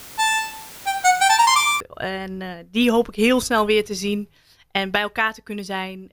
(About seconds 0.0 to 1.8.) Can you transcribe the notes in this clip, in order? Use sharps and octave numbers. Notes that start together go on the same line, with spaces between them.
A5
G5
F#5
G5
A5
A#5
C6
D6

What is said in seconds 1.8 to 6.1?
En die hoop ik heel snel weer te zien. En bij elkaar te kunnen zijn.